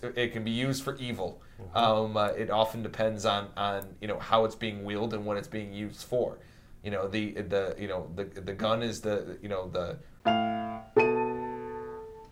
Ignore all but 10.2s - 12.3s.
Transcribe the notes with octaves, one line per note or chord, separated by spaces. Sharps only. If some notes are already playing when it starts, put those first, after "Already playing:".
A2 F5 F7
B2 A4 A5 D#7